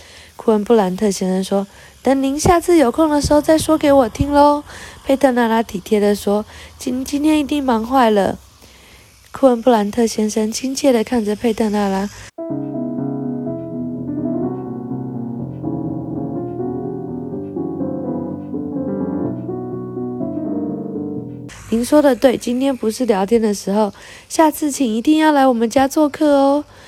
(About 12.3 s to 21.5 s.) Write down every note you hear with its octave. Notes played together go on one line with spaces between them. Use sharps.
E4
C#2 D#4
B2 E4
C#2
B2
F1 E4
E2 B2
F1
D4
E2 B2 D#4
E4
F4
C2 F#4
A#2
C2
A#2
F1
D#2 C#3 E3
F1
D#2 C#3 E3
E1 F4
E2 C#3 F#4
E1 G4
E2 C#3
G1 G4
F#2 C#3 E3 F#4
G1 C4
F#2 C#3 E3 B3
G1
F2 D3
C#4
G1 C4
G3
F2 D3 C#4
D4
F4
B1 E4
B2 F#4
B1 F#4
B2 F#4
G1 E4
D#4
G2 D3 A3
A#3
G1
G2 D3
E1